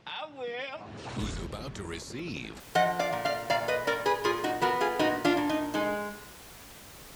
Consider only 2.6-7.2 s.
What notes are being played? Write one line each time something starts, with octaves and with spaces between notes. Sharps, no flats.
F3 D#5 F#5
D5 F5
A#2
D5 F5
A#2 D5 F5
B4 D#5
A#2 A#4 D5
G#4 B4
A#2 F4 G#4
D#4 F#4
B3 F#4 A#4
F4 G#4
A#2 D#4 F#4
D4 F4
A#2
D#4
G#3 D#4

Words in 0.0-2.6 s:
I will. Who's about to receive.